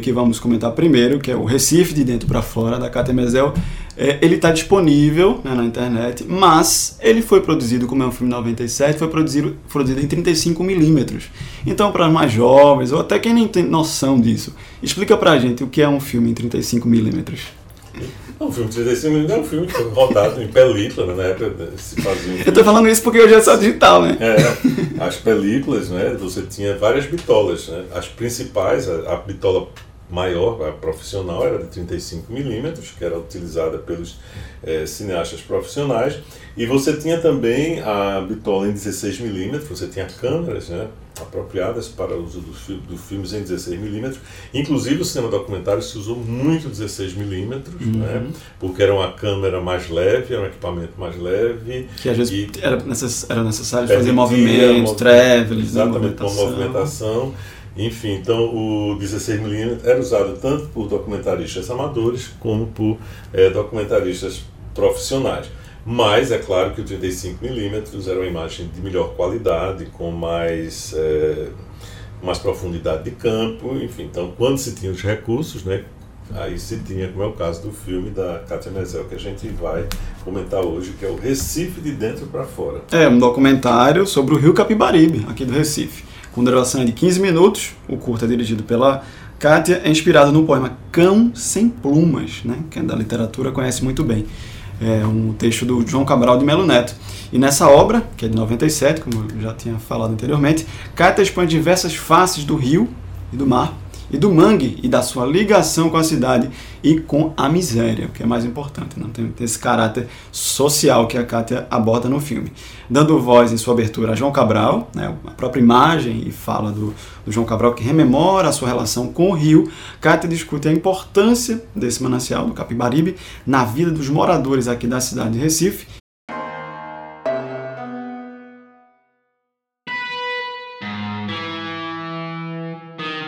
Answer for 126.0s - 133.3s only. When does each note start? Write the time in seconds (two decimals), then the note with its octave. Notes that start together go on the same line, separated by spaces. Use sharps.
126.29 D#2 C5
127.26 C3 E5
127.77 B3
129.88 B4
130.82 G#2
131.28 E3
132.99 D#3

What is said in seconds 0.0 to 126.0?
que vamos comentar primeiro, que é o Recife de Dentro para Fora, da Cátia Mezel, é, ele está disponível né, na internet, mas ele foi produzido, como é um filme 97, foi produzido, produzido em 35mm. Então, para mais jovens, ou até quem nem tem noção disso, explica pra gente o que é um filme em 35mm. Um filme de 35 minutos é um filme rodado em película, né? na época se fazia um Eu tô falando isso porque hoje é só digital, né? É, as películas, né? Você tinha várias bitolas, né? As principais, a, a bitola maior, a profissional, era de 35 milímetros, que era utilizada pelos é, cineastas profissionais. E você tinha também a bitola em 16 milímetros, você tinha câmeras, né? Apropriadas para o uso dos do filmes em 16mm. Inclusive, o cinema documentário se usou muito 16mm, uhum. né? porque era uma câmera mais leve, era um equipamento mais leve. Que às vezes e, era, necess, era necessário fazer movimentos, travelers, Exatamente, com movimentação. Enfim, então o 16mm era usado tanto por documentaristas amadores como por é, documentaristas profissionais. Mas é claro que o 35mm era uma imagem de melhor qualidade, com mais, é, mais profundidade de campo, enfim. Então, quando se tinha os recursos, né, aí se tinha, como é o caso do filme da Cátia Mezel, que a gente vai comentar hoje, que é o Recife de Dentro para Fora. É, um documentário sobre o Rio Capibaribe, aqui do Recife. Com duração de 15 minutos, o curto é dirigido pela Kátia, é inspirado no poema Cão Sem Plumas, né, que é da literatura conhece muito bem é um texto do João Cabral de Melo Neto. E nessa obra, que é de 97, como eu já tinha falado anteriormente, Cátia expõe diversas faces do rio e do mar, e do mangue e da sua ligação com a cidade e com a miséria, o que é mais importante, não tem, esse caráter social que a Kátia aborda no filme. Dando voz em sua abertura a João Cabral, né, a própria imagem e fala do, do João Cabral que rememora a sua relação com o rio, Kátia discute a importância desse manancial do Capibaribe na vida dos moradores aqui da cidade de Recife